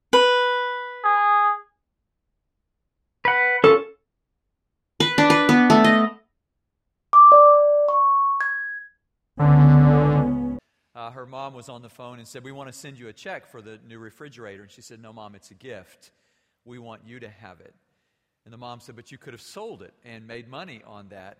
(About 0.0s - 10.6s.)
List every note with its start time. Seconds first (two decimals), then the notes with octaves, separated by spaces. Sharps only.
0.13 B4
1.04 G#4
3.25 B4 F#5
3.64 C#4 F4 A4
5.00 B4
5.18 D4
5.30 B4
5.49 B3
5.70 A3
5.84 D#5
7.13 D6
7.32 D5
7.88 C#6
8.41 G#6
9.39 C#2 D3 B3 C#4